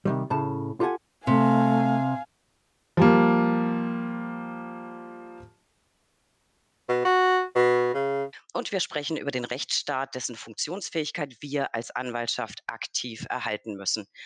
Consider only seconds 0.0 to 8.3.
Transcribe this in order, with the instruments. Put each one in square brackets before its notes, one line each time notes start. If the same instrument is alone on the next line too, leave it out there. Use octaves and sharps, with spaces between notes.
[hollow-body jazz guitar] C3 D#3 G3
A2 C#3 A5
F4 G4 A4 F#5 G#5
[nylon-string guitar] C3 [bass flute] A3 [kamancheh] F5 G#5
[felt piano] F3 G3 A#3
[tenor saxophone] B2
F#4
B2
C#3